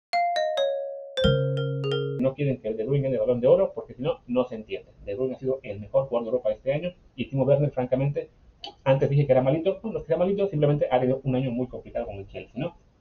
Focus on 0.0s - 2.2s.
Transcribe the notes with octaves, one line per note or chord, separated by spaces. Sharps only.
F5
D#5
C#5
C5
C#3 A#4
A#4
G#4
A#4